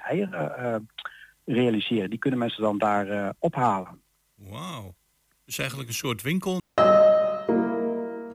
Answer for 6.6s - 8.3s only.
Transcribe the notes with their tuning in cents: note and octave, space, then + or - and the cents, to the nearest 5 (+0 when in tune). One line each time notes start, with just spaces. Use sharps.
D#5 +0 E6 -20
A#3 +0 E4 +5